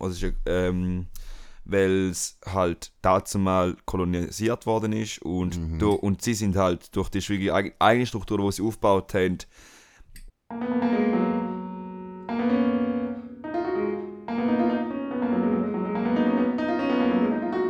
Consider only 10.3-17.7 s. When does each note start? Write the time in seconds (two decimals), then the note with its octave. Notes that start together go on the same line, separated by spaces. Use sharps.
10.50 A#3
10.61 B3
10.72 A#3
10.82 A#3
10.93 G#3
11.13 F#3
12.29 A#3
12.39 B3
12.49 C#4
13.44 D#4
13.54 F4
13.65 F#4
13.75 G#3
14.28 A#3
14.38 B3
14.48 D#4
14.59 F4
14.70 D#4
14.91 C#4
15.11 B3
15.22 A#3
15.33 F#3
15.43 G#3
15.53 F#3
15.63 G#3
15.74 F#3
15.85 G#3
15.95 A#3
16.05 B3
16.16 D#4
16.26 C#4
16.37 B3
16.58 D#4
16.68 F4
16.79 C#4
16.89 B3
17.00 A#3
17.11 F#3
17.21 G#3
17.31 D#4
17.42 F4
17.52 F#4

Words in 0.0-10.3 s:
Also ist, ähm, weil es halt dazu mal kolonisiert worden ist und, Mhm. durch, und sie sind halt durch die schwierige eig- eigene Struktur, die sie aufgebaut haben,